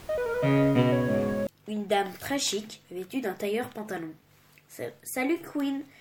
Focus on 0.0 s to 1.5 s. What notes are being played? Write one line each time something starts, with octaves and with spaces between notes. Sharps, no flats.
D#5
B4
A#4
B4
C#3 D#5
B2 D#5
C#5
G#2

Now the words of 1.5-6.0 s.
une dame très chic, vêtue d'un tailleur pantalon. Sa- Salut Queen,